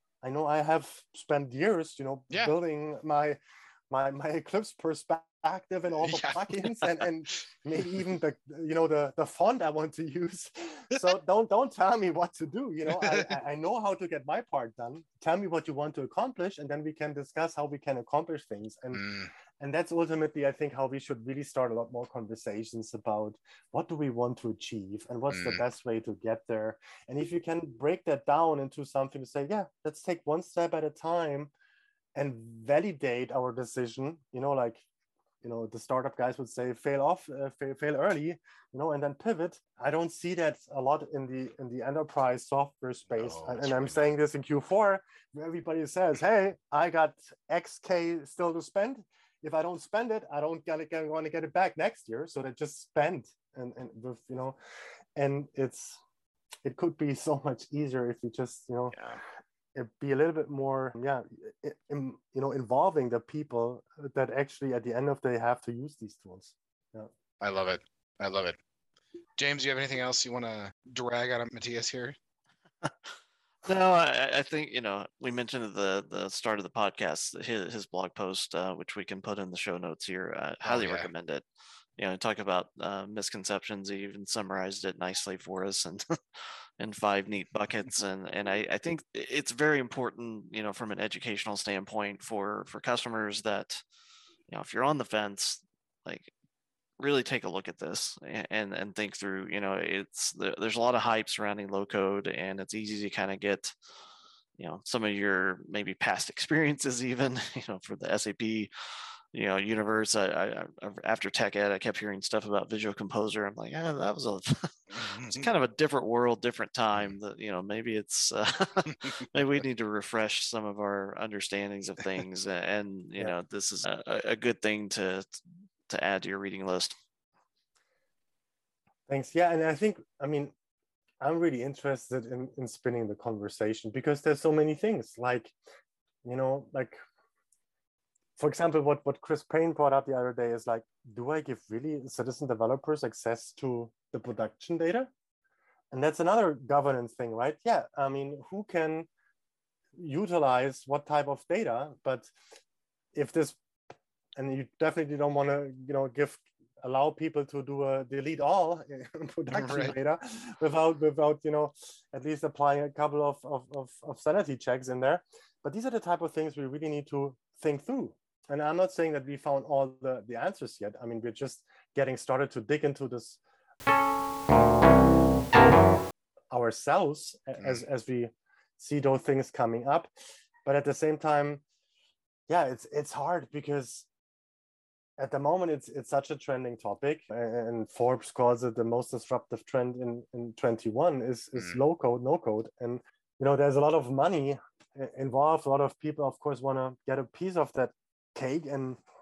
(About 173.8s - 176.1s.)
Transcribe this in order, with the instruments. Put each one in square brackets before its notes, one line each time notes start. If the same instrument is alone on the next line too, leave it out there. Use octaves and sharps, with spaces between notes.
[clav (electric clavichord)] C#4 A4
D2 A#2
C2 E3 C#4
C2 G2 A#3 B3 A5 A#5
F#2 E3